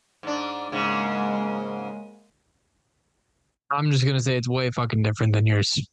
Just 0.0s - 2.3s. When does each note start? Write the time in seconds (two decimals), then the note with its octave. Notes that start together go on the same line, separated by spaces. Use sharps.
0.23 G#2 D4
0.72 G#2 C#3 G#3 A#3